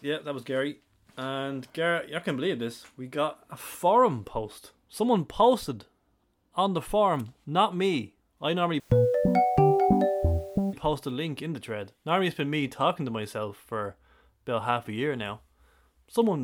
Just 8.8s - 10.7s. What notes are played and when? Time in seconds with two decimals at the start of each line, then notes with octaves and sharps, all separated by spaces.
8.91 A#2 B4
9.14 D5
9.25 F#3 B3
9.35 F#5
9.58 D3 G4 G5
9.80 F#5
9.90 G3 B3 D4
10.01 D5
10.24 E2
10.57 G3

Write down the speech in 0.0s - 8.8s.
yeah, that was Gary. And Gary, I can believe this. We got a forum post. Someone posted on the forum, not me. I normally